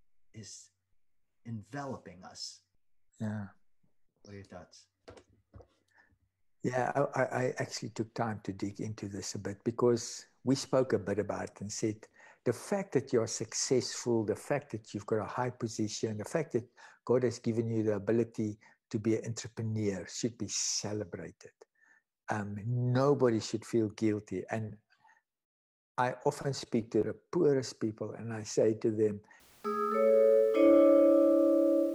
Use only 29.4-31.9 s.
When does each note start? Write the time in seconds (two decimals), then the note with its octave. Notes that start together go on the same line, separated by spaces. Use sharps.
29.64 A3 G#4 D#6 E6
29.92 A4 C#5
30.54 D4 E4 C5 C#5 D#5